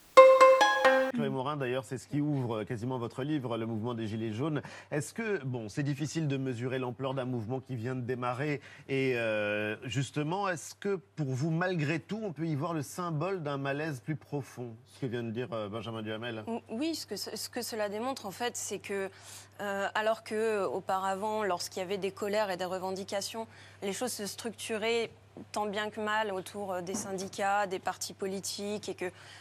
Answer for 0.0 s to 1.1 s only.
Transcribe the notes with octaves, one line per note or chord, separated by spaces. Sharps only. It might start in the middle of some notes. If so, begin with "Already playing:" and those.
C5
C5
G#5
C4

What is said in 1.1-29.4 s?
Chloé Morin, d'ailleurs, c'est ce qui ouvre quasiment votre livre, le mouvement des Gilets jaunes. Est-ce que, bon, c'est difficile de mesurer l'ampleur d'un mouvement qui vient de démarrer et euh, justement, est-ce que pour vous, malgré tout, on peut y voir le symbole d'un malaise plus profond Ce que vient de dire euh, Benjamin Duhamel? Oui, ce que, ce que cela démontre, en fait, c'est que, euh, alors que euh, auparavant, lorsqu'il y avait des colères et des revendications, les choses se structuraient tant bien que mal autour euh, des syndicats, des partis politiques, et que